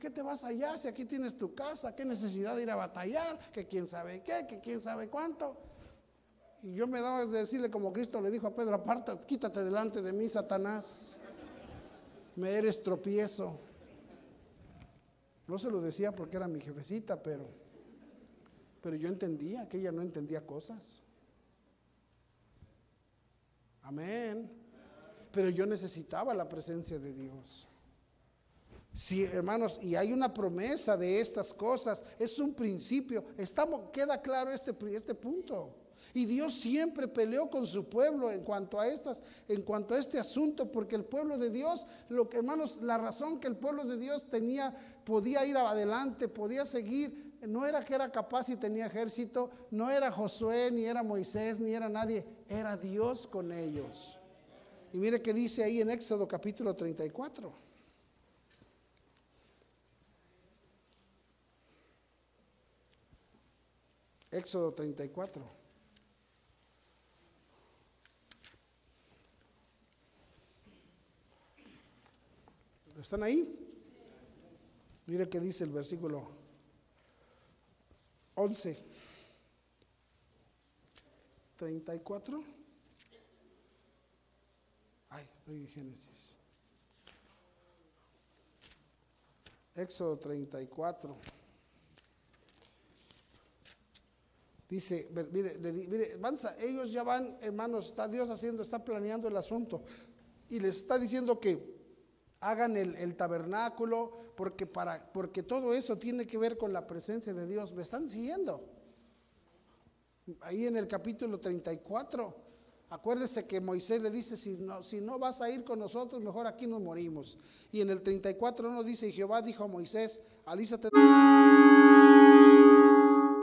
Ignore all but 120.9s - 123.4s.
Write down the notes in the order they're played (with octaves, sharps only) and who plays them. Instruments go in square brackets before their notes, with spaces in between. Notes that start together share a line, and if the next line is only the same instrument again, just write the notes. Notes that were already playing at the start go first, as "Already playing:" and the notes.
[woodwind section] C#4 D4 G#4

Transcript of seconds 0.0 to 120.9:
qué te vas allá si aquí tienes tu casa? ¿Qué necesidad de ir a batallar? ¿Que quién sabe qué? ¿Que quién sabe cuánto? Y yo me daba de decirle como Cristo le dijo a Pedro, aparte, quítate delante de mí, Satanás. Me eres tropiezo. No se lo decía porque era mi jefecita, pero pero yo entendía que ella no entendía cosas. Amén. Pero yo necesitaba la presencia de Dios. Sí, hermanos, y hay una promesa de estas cosas, es un principio. Estamos, queda claro este, este punto. Y Dios siempre peleó con su pueblo en cuanto a estas, en cuanto a este asunto, porque el pueblo de Dios, lo que hermanos, la razón que el pueblo de Dios tenía, podía ir adelante, podía seguir, no era que era capaz y tenía ejército, no era Josué, ni era Moisés, ni era nadie, era Dios con ellos. Y mire que dice ahí en Éxodo capítulo 34. Éxodo 34. ¿Están ahí? Mire qué dice el versículo 11. 34. Ay, estoy en Génesis. Éxodo 34. Dice, mire, mire, ellos ya van, hermanos, está Dios haciendo, está planeando el asunto. Y les está diciendo que hagan el, tabernáculo, porque, para, porque todo eso tiene que ver con la presencia de Dios. ¿Me están siguiendo? Ahí en el capítulo 34, acuérdese que Moisés le dice, si no, si no vas a ir con nosotros, mejor aquí nos morimos. Y en el 34 no dice, y Jehová dijo a Moisés, alízate